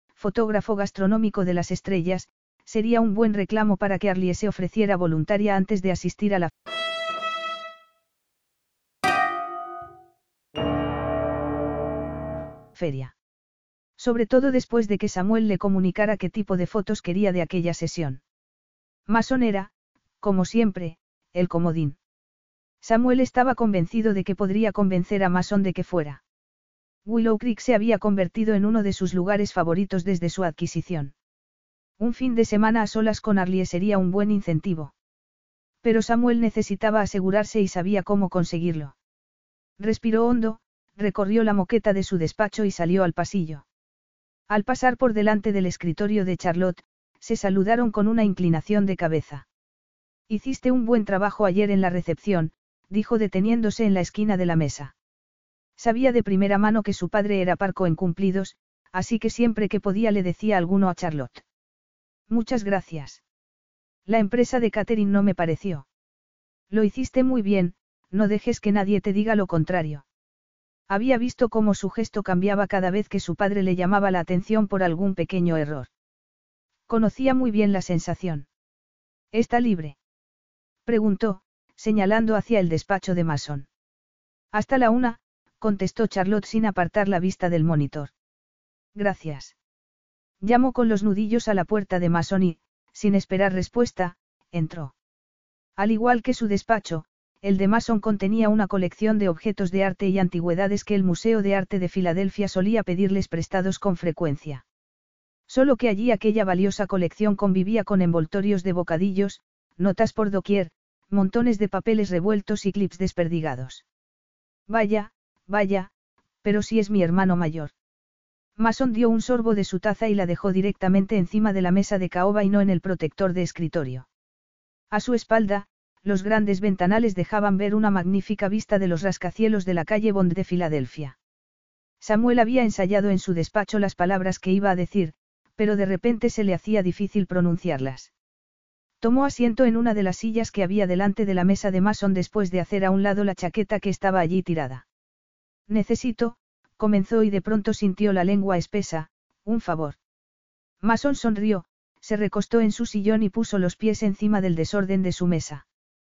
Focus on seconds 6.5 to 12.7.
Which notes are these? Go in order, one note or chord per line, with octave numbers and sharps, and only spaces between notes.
E5
E5
F4 G4 D#5 F5 F#5 D#6
D1 A#1 D3 F7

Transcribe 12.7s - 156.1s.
feria. Sobre todo después de que Samuel le comunicara qué tipo de fotos quería de aquella sesión. Mason era, como siempre, el comodín. Samuel estaba convencido de que podría convencer a Mason de que fuera. Willow Creek se había convertido en uno de sus lugares favoritos desde su adquisición. Un fin de semana a solas con Arlie sería un buen incentivo. Pero Samuel necesitaba asegurarse y sabía cómo conseguirlo. Respiró hondo, recorrió la moqueta de su despacho y salió al pasillo. Al pasar por delante del escritorio de Charlotte, se saludaron con una inclinación de cabeza. Hiciste un buen trabajo ayer en la recepción, dijo deteniéndose en la esquina de la mesa. Sabía de primera mano que su padre era parco en cumplidos, así que siempre que podía le decía alguno a Charlotte. Muchas gracias. La empresa de Catherine no me pareció. Lo hiciste muy bien, no dejes que nadie te diga lo contrario. Había visto cómo su gesto cambiaba cada vez que su padre le llamaba la atención por algún pequeño error. Conocía muy bien la sensación. ¿Está libre? Preguntó, señalando hacia el despacho de Mason. Hasta la una, contestó Charlotte sin apartar la vista del monitor. Gracias. Llamó con los nudillos a la puerta de Mason y, sin esperar respuesta, entró. Al igual que su despacho, el de Mason contenía una colección de objetos de arte y antigüedades que el Museo de Arte de Filadelfia solía pedirles prestados con frecuencia. Solo que allí aquella valiosa colección convivía con envoltorios de bocadillos, notas por doquier, montones de papeles revueltos y clips desperdigados. Vaya, vaya, pero si es mi hermano mayor. Mason dio un sorbo de su taza y la dejó directamente encima de la mesa de caoba y no en el protector de escritorio. A su espalda, los grandes ventanales dejaban ver una magnífica vista de los rascacielos de la calle Bond de Filadelfia. Samuel había ensayado en su despacho las palabras que iba a decir, pero de repente se le hacía difícil pronunciarlas. Tomó asiento en una de las sillas que había delante de la mesa de Mason después de hacer a un lado la chaqueta que estaba allí tirada. Necesito, comenzó y de pronto sintió la lengua espesa, un favor. Mason sonrió, se recostó en su sillón y puso los pies encima del desorden de su mesa.